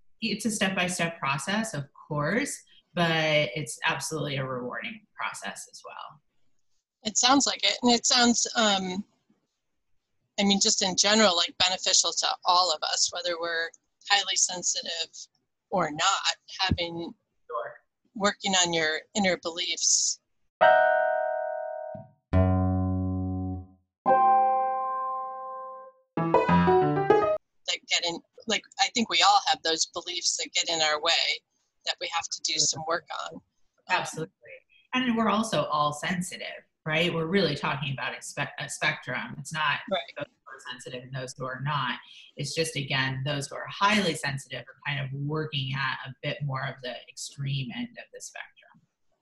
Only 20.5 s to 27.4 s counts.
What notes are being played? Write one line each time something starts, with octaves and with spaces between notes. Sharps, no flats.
D#5 E5 F#5 A#5 F#6 G6
F#2
C5 G5 C6
E3
B4
F2
F#4
D3
G4
G#4
D#5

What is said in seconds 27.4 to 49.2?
that get in like i think we all have those beliefs that get in our way that we have to do some work on Absolutely. And we're also all sensitive, right? We're really talking about a, spe- a spectrum. It's not Right. those who are sensitive and those who are not. It's just, again, those who are highly sensitive are kind of working at a bit more of the extreme end of the spectrum.